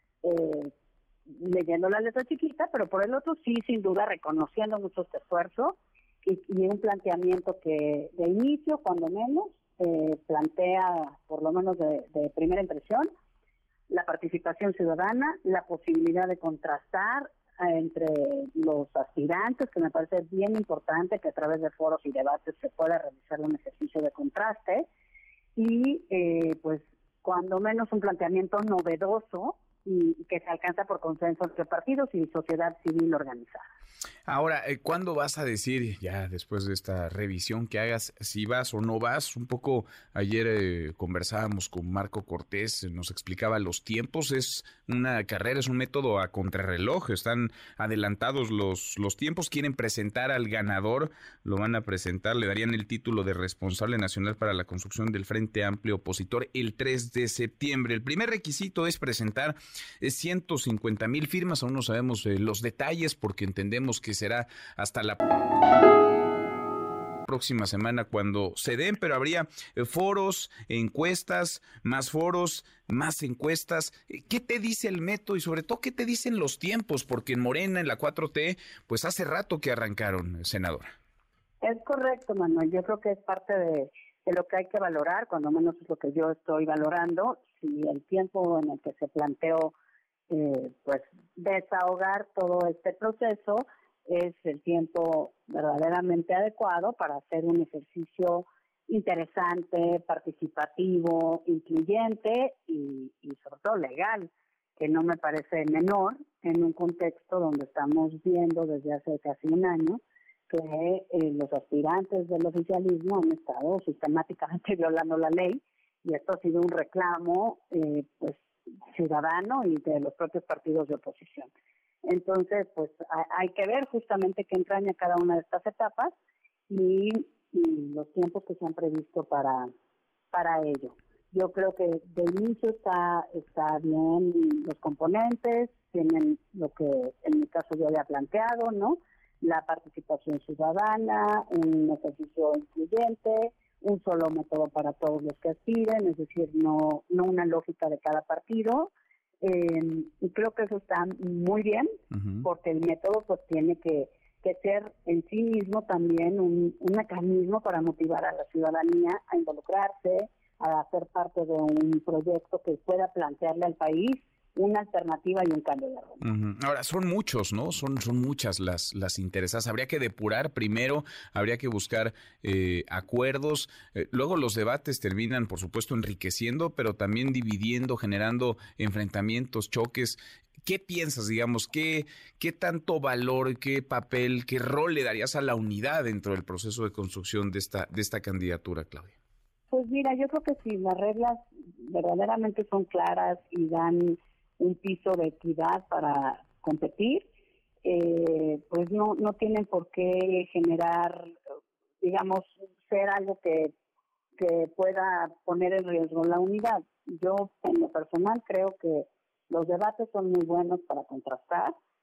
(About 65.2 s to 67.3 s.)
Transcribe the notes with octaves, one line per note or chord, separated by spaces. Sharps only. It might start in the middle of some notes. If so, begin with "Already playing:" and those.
Already playing: D#5 E5 G#5
G#5
A5
F#5
E5
G#4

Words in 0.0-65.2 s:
eh, leyendo la letra chiquita, pero por el otro sí, sin duda, reconociendo mucho este esfuerzo y, un planteamiento que de inicio, cuando menos, eh, plantea, por lo menos de, primera impresión, la participación ciudadana, la posibilidad de contrastar eh, entre los aspirantes, que me parece bien importante que a través de foros y debates se pueda realizar un ejercicio de contraste, y eh, pues cuando menos un planteamiento novedoso y que se alcanza por consenso entre partidos y sociedad civil organizada. Ahora, eh, ¿cuándo vas a decir, ya después de esta revisión que hagas, si vas o no vas? Un poco ayer eh, conversábamos con Marco Cortés, nos explicaba los tiempos, es una carrera, es un método a contrarreloj, están adelantados los, los tiempos, quieren presentar al ganador, lo van a presentar, le darían el título de responsable nacional para la construcción del Frente Amplio Opositor el 3 de septiembre. El primer requisito es presentar 150 mil firmas, aún no sabemos eh, los detalles porque entendemos que será hasta la